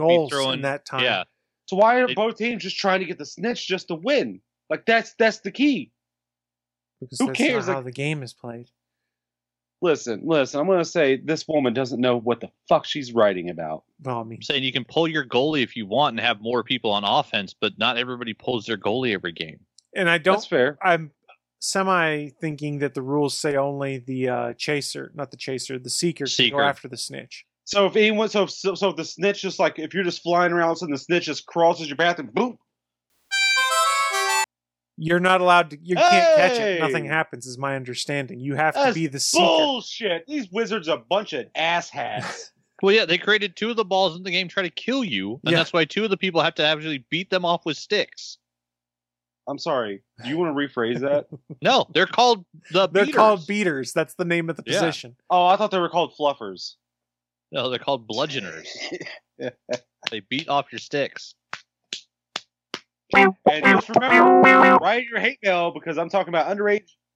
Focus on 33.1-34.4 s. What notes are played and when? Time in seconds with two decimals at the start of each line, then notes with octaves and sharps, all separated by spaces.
33.32 G5
33.57 C5
33.70 E5
33.86 C#5
34.12 G4
34.29 A5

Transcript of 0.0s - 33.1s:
be goals throwing- in that time. yeah. So why are It- both teams just trying to get the snitch just to win? Like that's that's the key. Because Who that's cares? not how Like- the game is played. Listen, listen. I'm gonna say this woman doesn't know what the fuck she's writing about. Well, I mean, I'm saying you can pull your goalie if you want and have more people on offense, but not everybody pulls their goalie every game. and I don't That's fair. I'm semi thinking that the rules say only the uh, chaser, not the chaser, the seeker, can go after the snitch. So if anyone, so so, so the snitch just like if you're just flying around and the snitch just crosses your path and boom,